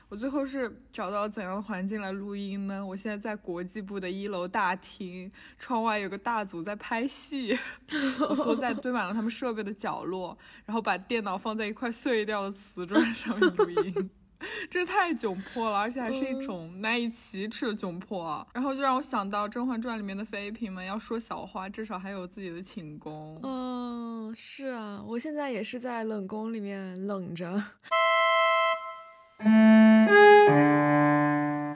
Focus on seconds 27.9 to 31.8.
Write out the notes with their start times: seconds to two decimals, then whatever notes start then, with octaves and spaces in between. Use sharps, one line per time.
27.92 E5 C6
29.43 A3
30.09 G#4
30.53 D3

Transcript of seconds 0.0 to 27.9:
我最后是找到了怎样的环境来录音呢？我现在在国际部的一楼大厅，窗外有个大组在拍戏，我缩在堆满了他们设备的角落，然后把电脑放在一块碎掉的瓷砖上面录音。这太窘迫了，而且还是一种难以启齿的窘迫。然后就让我想到《甄嬛传》里面的妃嫔们要说小话，至少还有自己的寝宫。嗯，是啊，我现在也是在冷宫里面冷着，